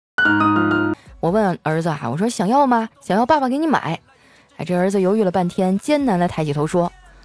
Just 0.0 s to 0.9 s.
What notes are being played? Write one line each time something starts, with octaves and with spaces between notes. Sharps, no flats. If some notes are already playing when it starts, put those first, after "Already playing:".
F#6
G#2 F6
G#2 D#6
F3 F6
F3 F6